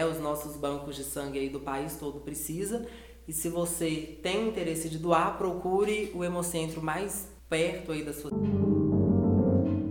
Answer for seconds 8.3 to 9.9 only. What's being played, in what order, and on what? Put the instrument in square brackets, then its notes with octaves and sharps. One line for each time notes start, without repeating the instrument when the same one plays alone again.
[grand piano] G1 G3 A3
G#3
F#2 G3
D#3 G#3
G1
F#2 G#3 A#3
G1 G#3 A#3
G1 A3 B3
F#2 A#3 C4
D#3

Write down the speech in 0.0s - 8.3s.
Os nossos bancos de sangue aí do país todo precisa. E se você tem interesse de doar, procure o hemocentro mais perto aí da sua